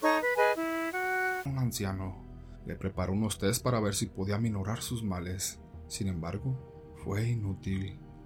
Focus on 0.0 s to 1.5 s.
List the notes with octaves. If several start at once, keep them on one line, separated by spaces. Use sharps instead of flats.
D#4 A4 C#5 C#6
B4
G#4 B4 D#5 G#5
E4
F#4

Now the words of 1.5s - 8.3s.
un anciano. Le preparó unos test para ver si podía minorar sus males. Sin embargo, fue inútil.